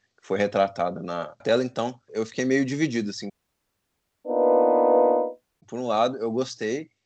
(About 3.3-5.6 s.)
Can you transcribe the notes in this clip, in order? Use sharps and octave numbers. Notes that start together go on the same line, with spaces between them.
A#3 B3 D4 D#4 F4 B4